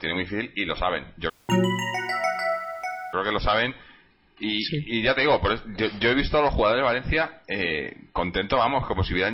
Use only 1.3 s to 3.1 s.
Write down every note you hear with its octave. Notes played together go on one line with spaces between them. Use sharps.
A#2 F#3 A#5
B5
A#5
F#5
E5
F#5
E5
F#5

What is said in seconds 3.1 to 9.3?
creo que lo saben. Y, Sí. y ya te digo, por eso- yo, yo he visto a los jugadores de Valencia eh, contentos, vamos, como si hubieran